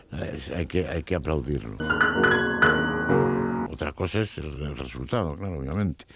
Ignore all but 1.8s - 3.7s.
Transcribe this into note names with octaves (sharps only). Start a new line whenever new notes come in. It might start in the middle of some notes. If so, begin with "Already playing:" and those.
Already playing: D#2 F#6
F6
F#6
C#3 F#3 A#3
F#6
G#6
D#2 F#6
C#3 F#3 A#3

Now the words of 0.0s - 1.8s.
es- hay, que, hay que aplaudirlo.